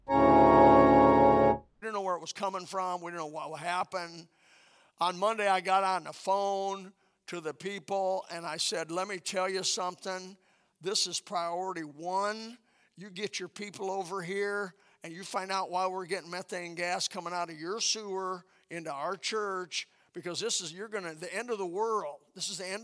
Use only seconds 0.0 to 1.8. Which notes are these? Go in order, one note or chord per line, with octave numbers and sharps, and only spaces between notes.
D2 A2 C#3 C#4 C#5 A#5